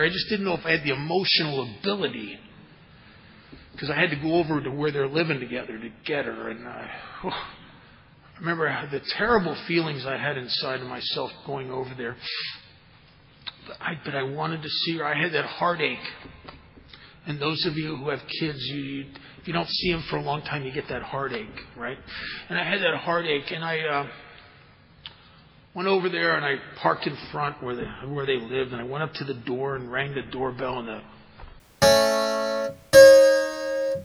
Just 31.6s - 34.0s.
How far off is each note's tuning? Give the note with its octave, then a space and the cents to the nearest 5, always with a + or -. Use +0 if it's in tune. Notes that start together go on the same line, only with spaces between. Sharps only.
A3 +0 C#4 -5
D#4 +0 C#5 -40